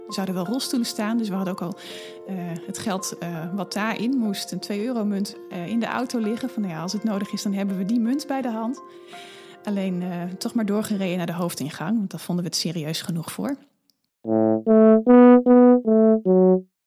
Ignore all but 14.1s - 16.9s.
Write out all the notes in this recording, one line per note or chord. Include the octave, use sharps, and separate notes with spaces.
A2
A3
B3
B3
A3
F#3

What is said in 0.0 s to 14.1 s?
Er zouden wel rolstoelen staan, dus we hadden ook al uh, het geld uh, wat daarin moest, een 2 euro munt, uh, in de auto liggen. Van nou ja, als het nodig is, dan hebben we die munt bij de hand. Alleen toch maar doorgereden naar de hoofdingang, want daar vonden we het serieus genoeg voor.